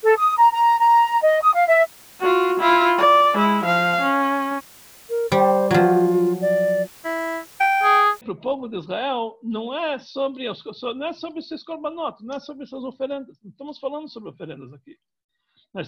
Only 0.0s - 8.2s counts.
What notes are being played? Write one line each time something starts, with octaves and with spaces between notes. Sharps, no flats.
A4
D#6
A#5
A#5
A#5
D#5
D#6
F5
E5
F4 F#4
E4 F4
D5
G#3 E4
F3 F5
C#4
A#4
G3 C5
F3 F#3 F4
D5
E4
G5
G#4